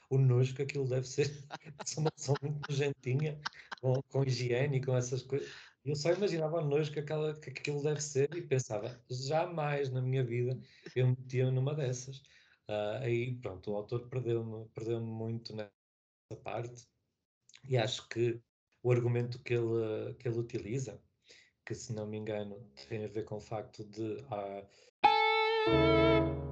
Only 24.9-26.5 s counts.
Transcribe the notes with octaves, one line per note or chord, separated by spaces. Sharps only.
A4 G#5
D#2 C#3 E4